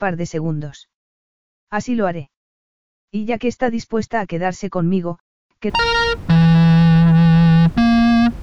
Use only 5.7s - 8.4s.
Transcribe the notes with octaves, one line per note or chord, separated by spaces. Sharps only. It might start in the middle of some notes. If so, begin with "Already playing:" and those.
A#4 A#5
E3
A#3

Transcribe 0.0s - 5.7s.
par de segundos. Así lo haré. Y ya que está dispuesta a quedarse conmigo, ¿qué